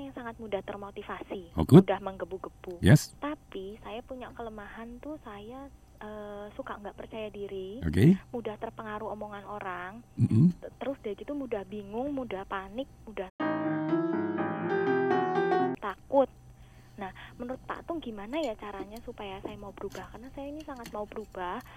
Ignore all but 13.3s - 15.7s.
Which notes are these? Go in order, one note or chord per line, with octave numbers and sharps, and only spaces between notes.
A1 D#4
D#3
F3 E4
G#2
A1
F3
G4
C3 G4
E2 F#4
F3 G4
F#4
C3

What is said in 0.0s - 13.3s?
yang sangat mudah termotivasi, Oh, good. mudah menggebu-gebu. Yes. Tapi saya punya kelemahan tuh saya eh, suka nggak percaya diri, Oke. mudah terpengaruh omongan orang, Mm-mm. t- terus dari gitu mudah bingung, mudah panik, mudah